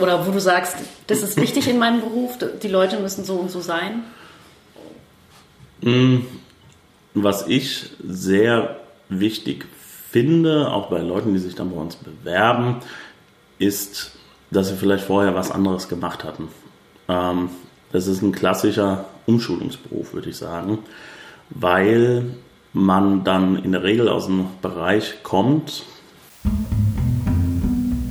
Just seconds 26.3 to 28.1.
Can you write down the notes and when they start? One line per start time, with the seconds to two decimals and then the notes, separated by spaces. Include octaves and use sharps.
26.45 G#3 A3
26.72 G#2
26.95 E2 B2
27.26 F2 D#3
27.61 G3 B3
27.91 B1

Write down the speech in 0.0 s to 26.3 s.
Oder wo du sagst, das ist wichtig in meinem Beruf, die Leute müssen so und so sein? Mm, was ich sehr wichtig finde, auch bei Leuten, die sich dann bei uns bewerben, ist, dass sie vielleicht vorher was anderes gemacht hatten. Ähm, das ist ein klassischer Umschulungsberuf, würde ich sagen, weil man dann in der Regel aus einem Bereich kommt,